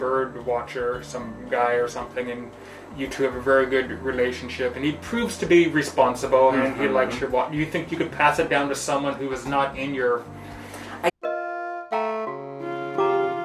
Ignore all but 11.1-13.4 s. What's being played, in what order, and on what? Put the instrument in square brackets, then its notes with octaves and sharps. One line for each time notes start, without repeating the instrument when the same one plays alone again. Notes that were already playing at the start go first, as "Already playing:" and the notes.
[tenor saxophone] F4 [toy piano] A#4 D#5
[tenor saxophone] A3 [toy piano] F5 G5 A#5
[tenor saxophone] C#3 [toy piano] F#4
[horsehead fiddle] F4
[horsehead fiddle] F4 [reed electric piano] G4 [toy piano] A#5 D6